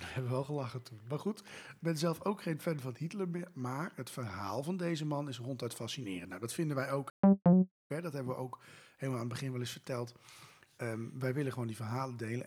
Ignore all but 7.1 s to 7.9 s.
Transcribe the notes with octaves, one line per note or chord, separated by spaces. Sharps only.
G3
F3
F#3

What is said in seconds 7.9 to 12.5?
Hè. Dat hebben we ook helemaal aan het begin wel eens verteld. Ehm, wij willen gewoon die verhalen delen.